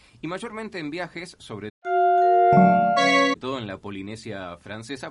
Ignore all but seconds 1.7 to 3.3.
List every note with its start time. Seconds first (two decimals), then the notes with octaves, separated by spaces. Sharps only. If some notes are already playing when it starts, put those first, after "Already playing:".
1.85 F#4 F5
2.18 F#4 A#4
2.52 D3 F#3 A3 D5 E5
2.96 C#4 B4 C#5 C#6 B6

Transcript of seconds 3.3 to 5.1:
todo en la Polinesia francesa,